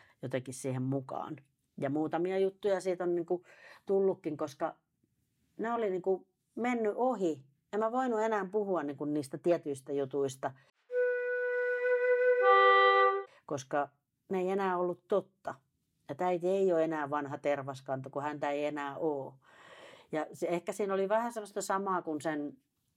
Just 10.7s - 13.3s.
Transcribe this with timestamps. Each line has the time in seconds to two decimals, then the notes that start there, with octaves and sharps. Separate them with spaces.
10.91 B4
12.42 G4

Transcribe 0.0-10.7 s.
jotenkin siihen mukaan. Ja muutamia juttuja siitä on niin kuin tullutkin, koska ne oli niin kuin mennyt ohi. En mä voinut enää puhua niin kuin niistä tietyistä jutuista,